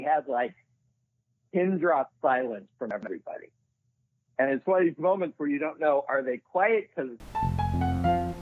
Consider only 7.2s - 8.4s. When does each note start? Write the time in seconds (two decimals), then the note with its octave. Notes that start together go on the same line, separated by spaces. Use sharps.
7.35 A5
7.42 F1
7.59 G#5
7.74 F2
7.81 F#5
8.04 F3 F5